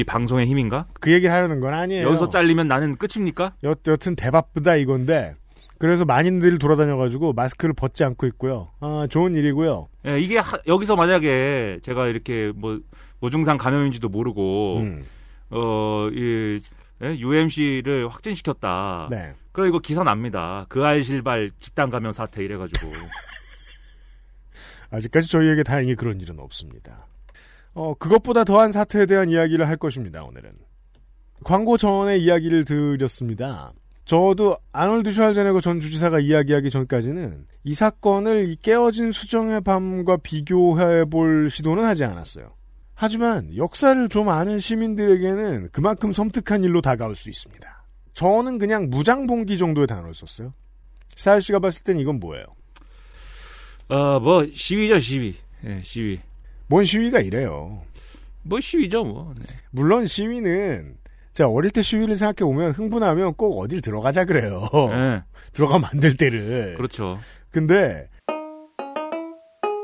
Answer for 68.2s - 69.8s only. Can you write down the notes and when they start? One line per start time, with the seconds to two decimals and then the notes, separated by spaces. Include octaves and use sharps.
68.29 D#4
68.79 C#4
68.96 D#4
69.12 E4
69.63 G#4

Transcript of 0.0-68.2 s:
방송의 힘인가? 그 얘기를 하려는 건 아니에요. 여기서 잘리면 나는 끝입니까? 여, 여튼 대바쁘다 이건데 그래서 많이들 돌아다녀가지고 마스크를 벗지 않고 있고요. 아 좋은 일이고요. 예, 이게 하- 여기서 만약에 제가 이렇게 뭐 무증상 감염인지도 모르고 음, 어이 UMC를 확진시켰다. 네. 그럼 이거 기사 납니다. 그 알실발 집단 감염 사태 이래가지고 아직까지 저희에게 다행히 그런 일은 없습니다. 어, 그것보다 더한 사태에 대한 이야기를 할 것입니다, 오늘은. 광고 전에 이야기를 드렸습니다. 저도 아놀드 슈왈제네거 전 주지사가 이야기하기 전까지는 이 사건을 이 깨어진 수정의 밤과 비교해 볼 시도는 하지 않았어요. 하지만 역사를 좀 아는 시민들에게는 그만큼 섬뜩한 일로 다가올 수 있습니다. 저는 그냥 무장봉기 정도의 단어를 썼어요. 사일 씨가 봤을 땐 이건 뭐예요? 어뭐 시위죠 시위. 예, 시위. 뭔 시위가 이래요. 뭐 시위죠 뭐. 네. 물론 시위는 제가 어릴 때 시위를 생각해 보면 흥분하면 꼭 어딜 들어가자 그래요. 예, 들어가면 안될 때를. 그렇죠. 근데